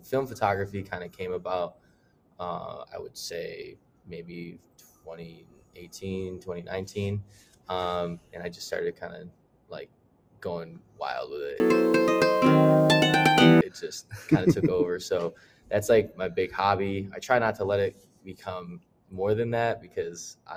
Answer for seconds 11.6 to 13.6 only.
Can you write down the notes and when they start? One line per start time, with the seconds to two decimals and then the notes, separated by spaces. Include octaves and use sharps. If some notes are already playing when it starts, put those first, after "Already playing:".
Already playing: F#3 B3 E4 A4
11.70 C5
11.94 C5
12.08 D#5
12.22 C5
12.42 D#3 F#3 C4
12.90 A5
13.02 F#5
13.14 G5
13.25 G5
13.38 E3 G3 B3 F#5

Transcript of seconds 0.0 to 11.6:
film photography kind of came about uh, i would say maybe 2018 2019 um, and i just started kind of like going wild with it.